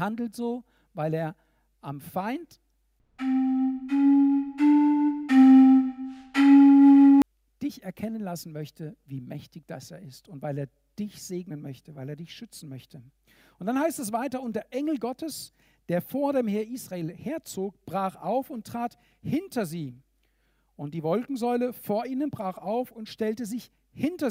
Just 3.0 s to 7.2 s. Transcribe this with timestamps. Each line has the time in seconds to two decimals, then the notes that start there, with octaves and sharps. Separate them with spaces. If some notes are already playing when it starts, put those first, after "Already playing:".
3.19 C4
3.90 C#4
4.59 D4
5.29 C4
6.35 C#4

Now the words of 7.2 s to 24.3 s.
dich erkennen lassen möchte, wie mächtig das er ist und weil er dich segnen möchte, weil er dich schützen möchte. Und dann heißt es weiter, und der Engel Gottes, der vor dem Heer Israel herzog, brach auf und trat hinter sie. Und die Wolkensäule vor ihnen brach auf und stellte sich hinter